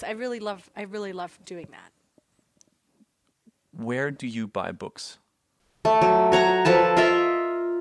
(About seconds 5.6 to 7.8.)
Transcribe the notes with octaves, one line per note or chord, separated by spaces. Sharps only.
A3
F#3
F#4 C#5 A#5
F3 A4 B4 A5
F4 A#4 D#5 E5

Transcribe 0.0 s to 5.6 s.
I really love I really love doing that. Where do you buy books?